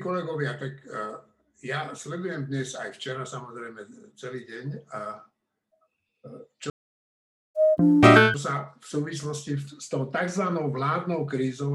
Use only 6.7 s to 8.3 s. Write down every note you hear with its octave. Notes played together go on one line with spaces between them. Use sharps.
D#5
F3 D4
A#2 G3 F#4 D#5 E5 F6 E7
A3 F#6 G6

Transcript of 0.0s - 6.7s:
kolegovia, tak uh, ja sledujem dnes aj včera samozrejme celý deň a čo